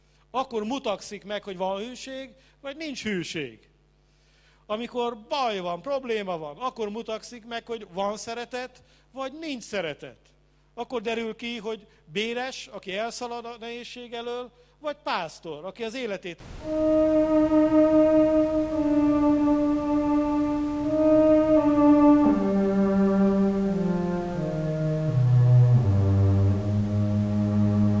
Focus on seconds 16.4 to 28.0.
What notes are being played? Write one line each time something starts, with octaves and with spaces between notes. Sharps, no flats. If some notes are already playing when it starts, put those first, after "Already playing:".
D#4
D4
D4
D#4
D4
G3
F3
D#3
B2
G2
G#2
G#2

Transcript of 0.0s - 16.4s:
Akkor mutakszik meg, hogy van hűség, vagy nincs hűség. Amikor baj van, probléma van, akkor mutakszik meg, hogy van szeretet, vagy nincs szeretet. Akkor derül ki, hogy béres, aki elszalad a nehézség elől, vagy pásztor, aki az életét